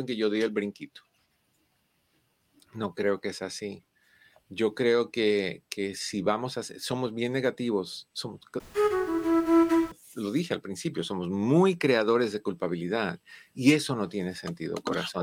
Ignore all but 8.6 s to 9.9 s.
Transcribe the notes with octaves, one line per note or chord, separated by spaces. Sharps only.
G#4
F#4
E4
E4
E4
E4